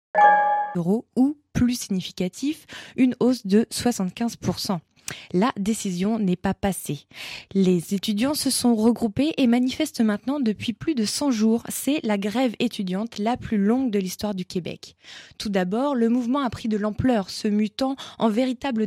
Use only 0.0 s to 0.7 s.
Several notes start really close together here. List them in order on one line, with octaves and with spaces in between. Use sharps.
D#5 G#5 D6 D5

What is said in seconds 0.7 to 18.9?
euros ou, plus significatif, une hausse de 75%. La décision n'est pas passée. Les étudiants se sont regroupés et manifestent maintenant depuis plus de 100 jours. C'est la grève étudiante la plus longue de l'histoire du Québec. Tout d'abord, le mouvement a pris de l'ampleur, se mutant en véritable